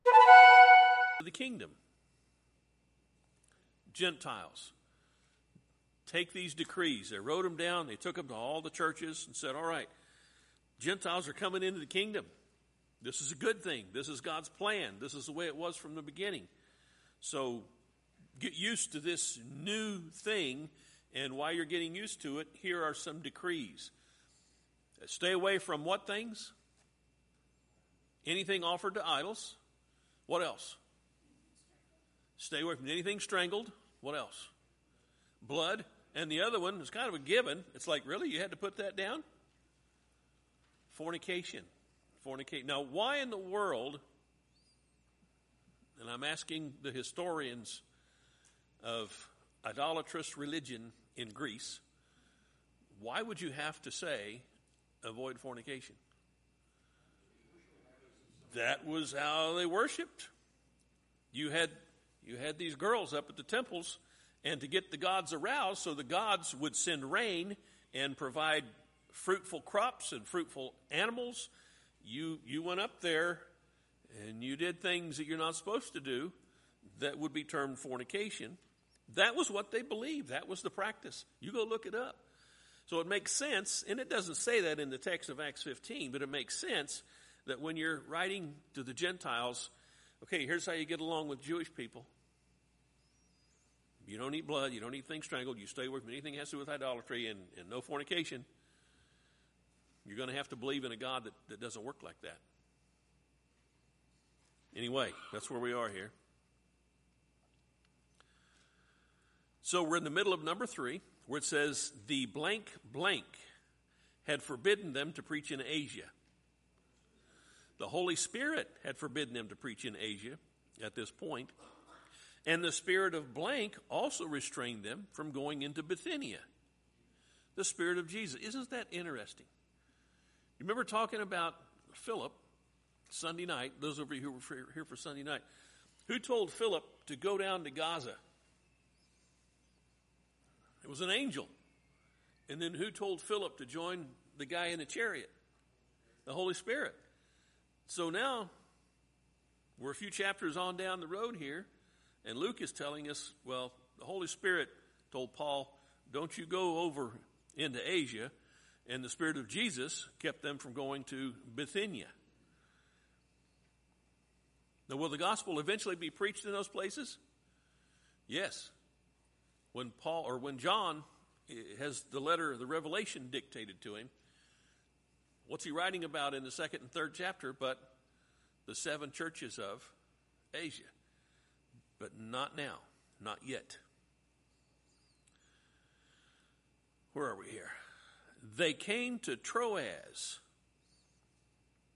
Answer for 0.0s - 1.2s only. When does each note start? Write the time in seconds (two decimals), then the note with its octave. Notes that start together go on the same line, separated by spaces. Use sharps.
0.06 B4
0.13 A5
0.20 B5
0.27 F#5